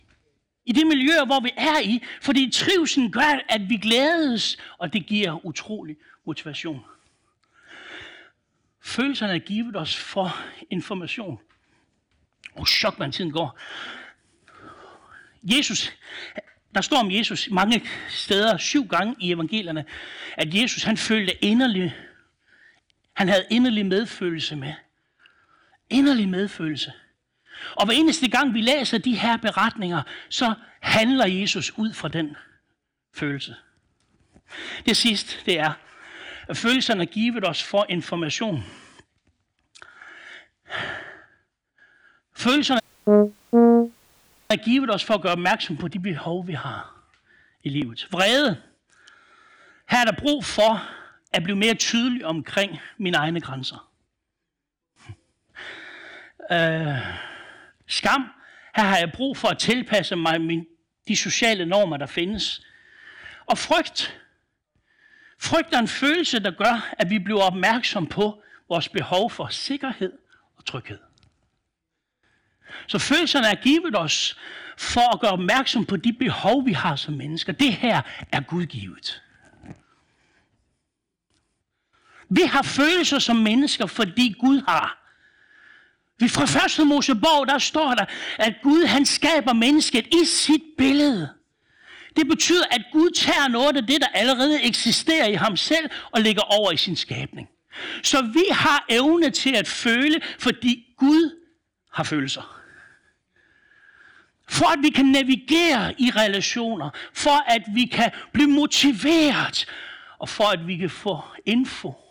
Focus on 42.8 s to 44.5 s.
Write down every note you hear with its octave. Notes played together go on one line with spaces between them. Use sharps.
G#3
A#3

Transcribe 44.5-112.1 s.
er givet os for at gøre opmærksom på de behov, vi har i livet. Vrede. Her er der brug for at blive mere tydelig omkring mine egne grænser. Øh, skam. Her har jeg brug for at tilpasse mig min, de sociale normer, der findes. Og frygt. Frygt er en følelse, der gør, at vi bliver opmærksom på vores behov for sikkerhed og tryghed. Så følelserne er givet os for at gøre opmærksom på de behov, vi har som mennesker. Det her er Gud givet. Vi har følelser som mennesker, fordi Gud har. Vi fra første Mosebog, der står der, at Gud han skaber mennesket i sit billede. Det betyder, at Gud tager noget af det, der allerede eksisterer i ham selv, og lægger over i sin skabning. Så vi har evne til at føle, fordi Gud har følelser. For at vi kan navigere i relationer, for at vi kan blive motiveret, og for at vi kan få info